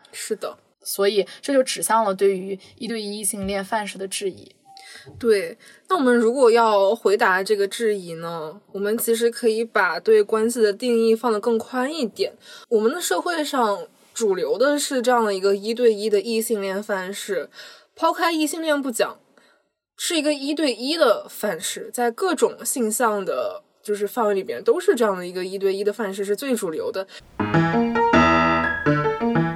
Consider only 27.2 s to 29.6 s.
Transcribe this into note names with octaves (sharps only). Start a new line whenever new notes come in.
G#2
E3
A#3
A#4
E2
G#6
D3
A4
A#3
E3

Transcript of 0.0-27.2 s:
是的，所以这就指向了对于一对一异性恋范式的质疑。对，那我们如果要回答这个质疑呢，我们其实可以把对关系的定义放得更宽一点。我们的社会上主流的是这样的一个一对一的异性恋范式，抛开异性恋不讲，是一个一对一的范式，在各种性向的，就是范围里边都是这样的一个一对一的范式是最主流的。